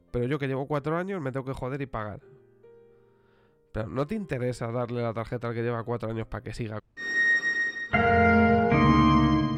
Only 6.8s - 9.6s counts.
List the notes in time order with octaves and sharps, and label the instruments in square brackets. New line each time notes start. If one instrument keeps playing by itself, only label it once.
[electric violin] A#6
[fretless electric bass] F1 A3 [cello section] A2 [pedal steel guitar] G#3 F5 [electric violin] A#4
[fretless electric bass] C#2 D3 [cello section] A2 [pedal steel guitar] A#3 D#4 [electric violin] C6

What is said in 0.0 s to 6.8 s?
Pero yo que llevo cuatro años me tengo que joder y pagar. Pero no te interesa darle la tarjeta al que lleva cuatro años para que siga